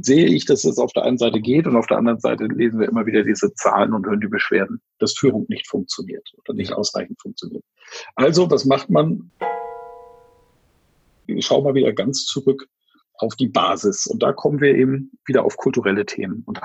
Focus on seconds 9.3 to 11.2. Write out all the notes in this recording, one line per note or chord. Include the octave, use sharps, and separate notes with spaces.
A#4 B4 F5 G#5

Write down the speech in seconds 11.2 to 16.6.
Ich schaue mal wieder ganz zurück auf die Basis und da kommen wir eben wieder auf kulturelle Themen und mhm.